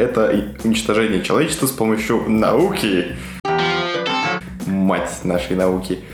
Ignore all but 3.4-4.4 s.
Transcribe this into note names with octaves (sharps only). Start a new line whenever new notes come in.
E2 G4
F3
B4 D5
G3 C4 A4
A2 F3 F#3